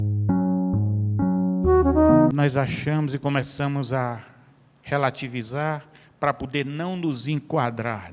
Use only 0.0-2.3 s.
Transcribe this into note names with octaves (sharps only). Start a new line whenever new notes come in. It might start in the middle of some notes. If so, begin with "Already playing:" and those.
Already playing: G#2
F#3 C#4
G#2
F#3 C#4
D#2 F#4
C#4
D#4
C#3 E3 B3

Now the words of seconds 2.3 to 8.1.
nós achamos e começamos a relativizar para poder não nos enquadrar